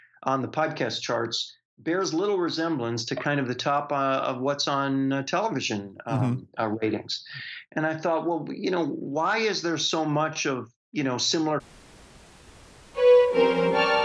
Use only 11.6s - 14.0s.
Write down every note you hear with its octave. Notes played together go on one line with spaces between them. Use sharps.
B4 C#5
F3 G3 C4 C#4 A#4 C5
A#4 D5 G5 A5 C#6 F6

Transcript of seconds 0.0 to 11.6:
on the podcast charts bears little resemblance to kind of the top uh, of what's on uh, television um, uh, ratings. And I thought, well, you know, why is there so much of you know similar